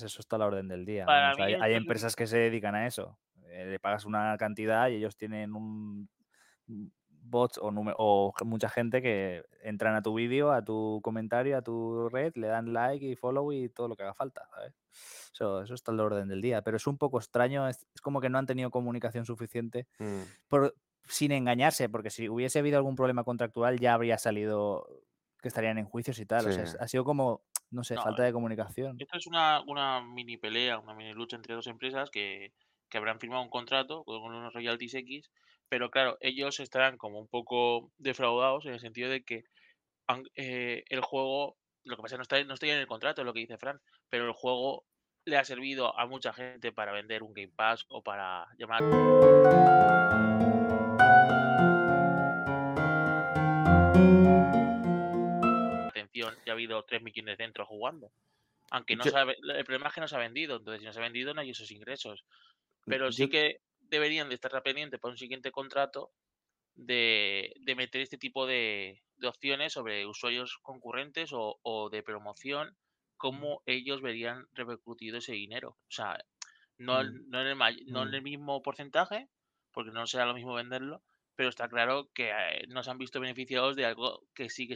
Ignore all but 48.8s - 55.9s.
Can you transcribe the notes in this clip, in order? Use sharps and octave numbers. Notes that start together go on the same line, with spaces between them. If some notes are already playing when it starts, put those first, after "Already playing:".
Already playing: D#3 A4
B3 C5
D3 C#5
F#5
F3
F5
G#3
F5
A2
A#3
A2
C3 F#5
A#3 F5
F3 F5
C#3
G#3
C#3
D#3 F5
C4
D#3
F2 F5
F#3
C#3
A#3
F3
F4
A#3 E5
A#3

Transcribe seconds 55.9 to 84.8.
atención. Ya ha habido 3 millones dentro jugando. Aunque no Yo- se ha el problema es que no se ha vendido, entonces si no se ha vendido no hay esos ingresos. Pero sí que deberían de estar pendientes para un siguiente contrato de, de meter este tipo de, de opciones sobre usuarios concurrentes o, o de promoción, cómo ellos verían repercutido ese dinero. O sea, no, Mm. no, en el, no en Mm. el mismo porcentaje, porque no será lo mismo venderlo, pero está claro que eh, no se han visto beneficiados de algo que sí que